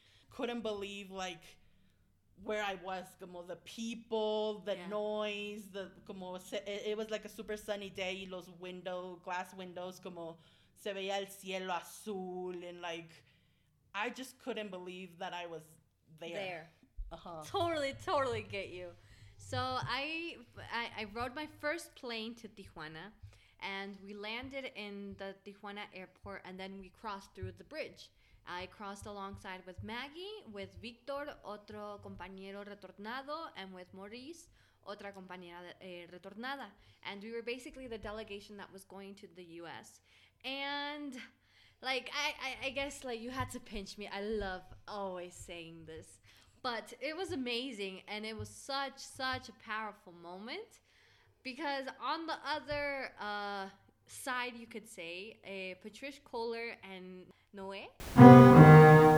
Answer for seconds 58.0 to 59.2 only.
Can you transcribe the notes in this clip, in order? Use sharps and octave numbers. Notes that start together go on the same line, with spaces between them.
C3 B3
D#3